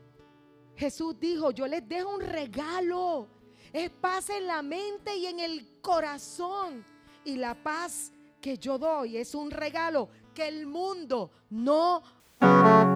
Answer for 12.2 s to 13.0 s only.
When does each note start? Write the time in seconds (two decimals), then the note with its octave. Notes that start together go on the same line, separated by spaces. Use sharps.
12.42 C#3 F#3 B3 C#4
12.63 A3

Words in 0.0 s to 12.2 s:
Jesús dijo, yo les dejo un regalo. Es paz en la mente y en el corazón. Y la paz que yo doy es un regalo que el mundo no